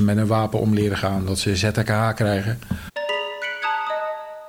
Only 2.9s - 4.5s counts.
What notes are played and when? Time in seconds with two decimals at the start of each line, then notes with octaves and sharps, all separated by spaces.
2.96 D5 A#5 A6
3.09 G#4 B5 B6 F7
3.42 F#6 B6 C#7 D7 F#7
3.62 A5 A#5 D#6 F#6 G#6 C#7
3.87 D#5 D#6